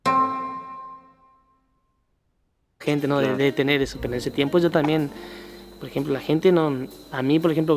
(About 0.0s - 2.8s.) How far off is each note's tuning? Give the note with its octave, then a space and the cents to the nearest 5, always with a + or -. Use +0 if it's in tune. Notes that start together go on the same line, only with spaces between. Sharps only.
C4 +15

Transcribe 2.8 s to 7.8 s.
gente ¿no? de, tener eso, pero en ese tiempo yo también, por ejemplo, la gente no, a mí por ejemplo